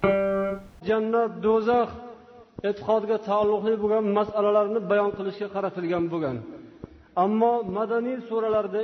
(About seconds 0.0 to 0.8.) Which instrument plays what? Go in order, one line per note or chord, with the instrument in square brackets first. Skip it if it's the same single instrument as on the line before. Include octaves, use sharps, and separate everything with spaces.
[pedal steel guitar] G3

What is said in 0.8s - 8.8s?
jannat do'zax e'tiqodga taalluqli bo'lgan masalalarni bayon qilishga qaratilgan bo'lgan. Ammo madaniy suralarda